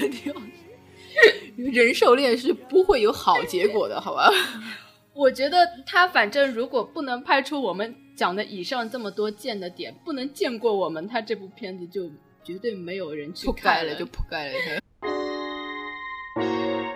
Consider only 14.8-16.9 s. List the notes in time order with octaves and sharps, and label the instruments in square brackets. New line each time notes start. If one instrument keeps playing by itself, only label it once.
[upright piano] D4 F#4 G#4 [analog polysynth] C6 A#6
[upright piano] A2 A#3 F#4 [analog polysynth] C5 C#5 A#5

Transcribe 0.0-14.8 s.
雕人兽恋是不会有好结果的，好吧？我觉得他反正如果不能拍出我们。讲的以上这么多贱的点，不能见过我们，他这部片子就绝对没有人去看了，就铺盖了。